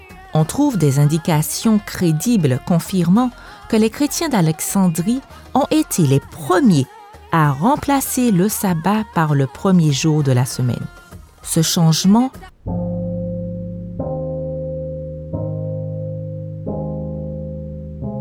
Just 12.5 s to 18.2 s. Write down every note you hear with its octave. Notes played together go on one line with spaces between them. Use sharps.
G#1 G#2 F3 C4
D#2 D#3 C4
G#2 D#3 C4
D#2 D#3 G#3 C4
C3 G#3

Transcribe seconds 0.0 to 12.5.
On trouve des indications crédibles confirmant que les chrétiens d'Alexandrie ont été les premiers à remplacer le sabbat par le premier jour de la semaine. Ce changement